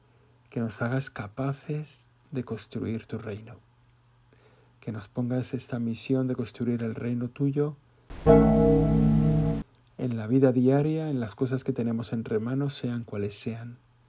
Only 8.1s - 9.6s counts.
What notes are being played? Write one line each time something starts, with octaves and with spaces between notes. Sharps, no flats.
A1 D#3 A3 C#4 E5 F#5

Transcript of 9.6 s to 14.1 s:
en la vida diaria, en las cosas que tenemos entre manos, sean cuales sean,